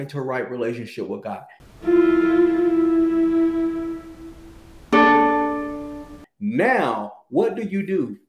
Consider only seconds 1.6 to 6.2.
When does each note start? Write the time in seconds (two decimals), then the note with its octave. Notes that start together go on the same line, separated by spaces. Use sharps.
1.83 E4 F4
2.61 E4
4.92 D4 A4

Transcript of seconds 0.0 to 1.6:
into right relationship with God.